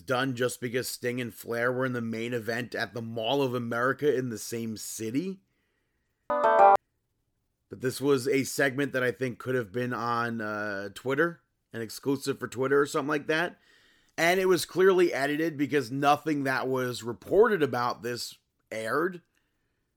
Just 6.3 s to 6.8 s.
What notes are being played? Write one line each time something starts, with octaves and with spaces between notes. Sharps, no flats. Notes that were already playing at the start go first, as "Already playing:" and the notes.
Already playing: B3 D4
A3
G3